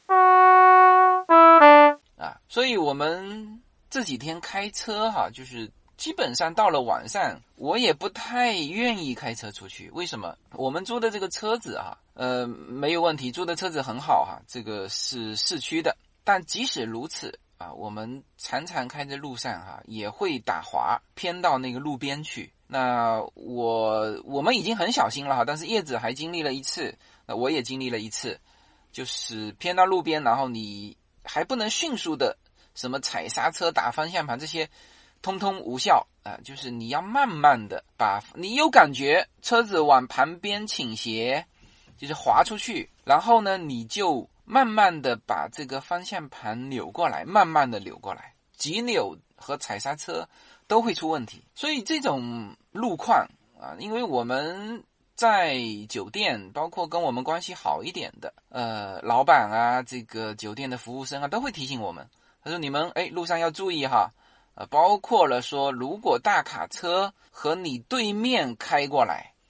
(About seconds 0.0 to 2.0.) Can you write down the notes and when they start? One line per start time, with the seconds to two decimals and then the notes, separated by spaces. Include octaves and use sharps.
0.11 F#4
1.30 E4
1.60 D4